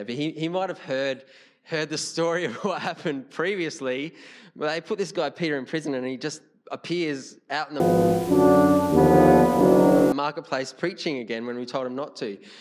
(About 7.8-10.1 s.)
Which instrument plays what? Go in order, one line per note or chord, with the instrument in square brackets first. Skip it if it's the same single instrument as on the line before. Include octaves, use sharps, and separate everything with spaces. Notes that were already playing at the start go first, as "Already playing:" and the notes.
Already playing: [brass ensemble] G#1 G#2 F3 B3
F#2 D3 F#3 D4
D#2 D3 F3 B3
F#1 F#2 D#3 F#3 D4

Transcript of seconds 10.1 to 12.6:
marketplace preaching again when we told him not to.